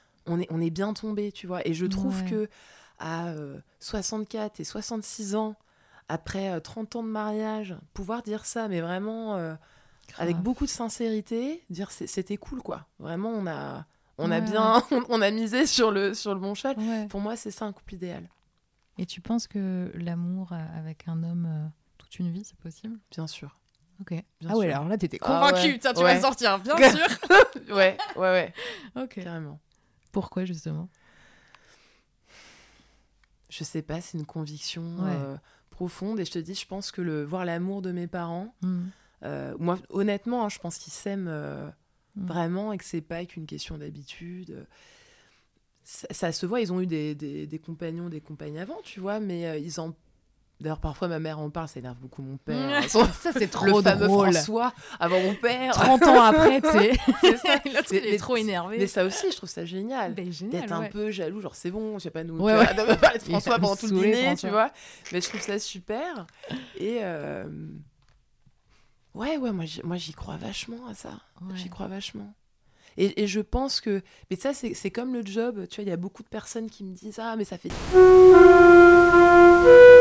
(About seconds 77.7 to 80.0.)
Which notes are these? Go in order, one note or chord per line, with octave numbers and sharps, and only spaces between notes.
F#4
F4
F4
B4